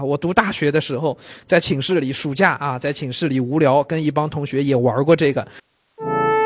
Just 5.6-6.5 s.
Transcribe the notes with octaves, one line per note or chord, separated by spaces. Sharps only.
E2 C#3 E3 G3 A4